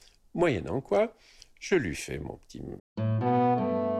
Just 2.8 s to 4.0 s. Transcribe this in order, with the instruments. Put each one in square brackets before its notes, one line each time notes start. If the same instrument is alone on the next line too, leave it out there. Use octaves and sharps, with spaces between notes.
[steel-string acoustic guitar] A2
[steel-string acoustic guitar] B2 [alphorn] B3
[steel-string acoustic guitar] G2 [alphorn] A3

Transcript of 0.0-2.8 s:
Moyennant quoi, je lui fais mon petit